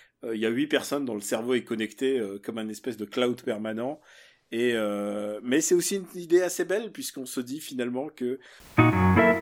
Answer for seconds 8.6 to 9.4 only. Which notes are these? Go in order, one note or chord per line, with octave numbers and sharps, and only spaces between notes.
A#2 D#4 F#4
F#2 F#3
A#3 E4 A4 A#4 E5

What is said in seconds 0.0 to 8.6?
euh, il y a huit personnes dont le cerveau est connecté euh, comme un espèce de cloud permanent. Et euh, mais c'est aussi une idée assez belle puisqu'on se dit finalement que